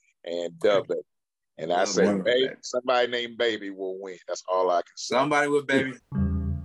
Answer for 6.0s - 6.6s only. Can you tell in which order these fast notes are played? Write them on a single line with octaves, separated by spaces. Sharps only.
C#3 G3 E2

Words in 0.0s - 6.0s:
and Dub And I say, baby, somebody named Baby will win. That's all I can say. Somebody with Baby.